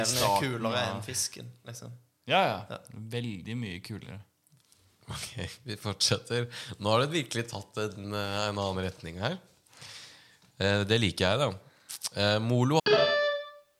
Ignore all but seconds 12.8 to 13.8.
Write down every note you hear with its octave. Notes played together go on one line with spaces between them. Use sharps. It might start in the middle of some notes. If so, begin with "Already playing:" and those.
G#4
E5
D5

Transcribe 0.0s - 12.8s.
er starten kulere enn fisken, liksom. Ja, ja. Veldig mye kulere. Ok, vi fortsetter. Nå har det virkelig tatt en, en annen retning her. Eh, Det liker jeg, da. Eh, Molo